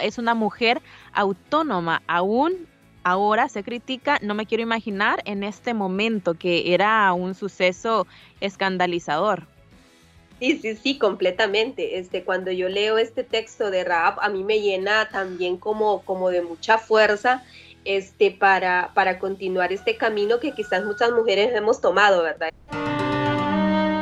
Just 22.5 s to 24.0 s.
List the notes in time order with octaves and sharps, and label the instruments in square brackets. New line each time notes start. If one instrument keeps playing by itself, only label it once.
[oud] D#3 [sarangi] D4
[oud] C3
C3
C3
B2
G2
[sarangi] D#4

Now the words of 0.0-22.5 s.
es una mujer autónoma, aún ahora se critica, no me quiero imaginar en este momento que era un suceso escandalizador. Sí, sí, sí, completamente. Este, cuando yo leo este texto de Raab, a mí me llena también como, como de mucha fuerza este, para, para continuar este camino que quizás muchas mujeres hemos tomado, ¿verdad?